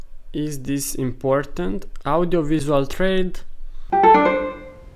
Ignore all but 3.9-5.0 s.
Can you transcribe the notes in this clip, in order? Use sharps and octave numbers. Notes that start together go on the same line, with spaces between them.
G4
A4
D4
C5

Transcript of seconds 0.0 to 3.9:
is this important? Audiovisual trade